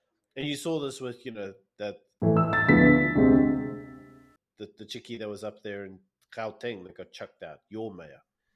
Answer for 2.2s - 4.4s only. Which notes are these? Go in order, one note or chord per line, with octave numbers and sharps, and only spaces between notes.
A2 E3 A3
E6
A6
D2 D3 F3 B3 E4 B6
D2 C3 G#3 C4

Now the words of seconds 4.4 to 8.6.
the, the chickie that was up there in Gauteng that got chucked out, your mayor.